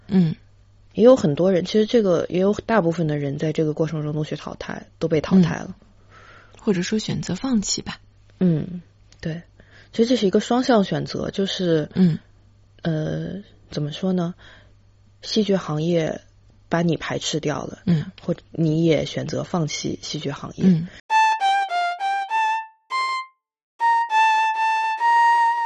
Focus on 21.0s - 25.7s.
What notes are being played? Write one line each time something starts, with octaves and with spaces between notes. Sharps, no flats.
A5
G5
F5
G5
A5
C6
A#5
A5
A5
A#5